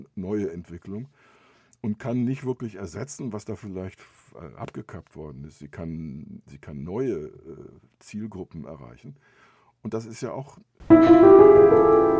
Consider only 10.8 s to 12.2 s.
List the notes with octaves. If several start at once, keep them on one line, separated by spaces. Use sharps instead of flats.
E4
F4
G4
G#4
G#4
A4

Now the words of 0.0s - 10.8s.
neue Entwicklung und kann nicht wirklich ersetzen, was da vielleicht äh, abgekappt worden ist. Sie kann, sie kann neue äh, Zielgruppen erreichen. Und das ist ja auch